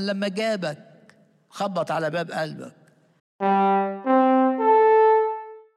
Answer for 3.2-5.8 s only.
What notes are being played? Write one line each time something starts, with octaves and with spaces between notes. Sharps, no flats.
G3
C4
A4